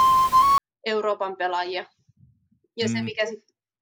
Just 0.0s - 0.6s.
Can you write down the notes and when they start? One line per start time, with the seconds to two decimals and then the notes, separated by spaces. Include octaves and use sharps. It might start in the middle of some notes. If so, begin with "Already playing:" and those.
Already playing: C6
0.31 C6
0.42 C#6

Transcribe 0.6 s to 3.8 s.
Euroopan pelaajia. Ja mm. se, mikä sitten,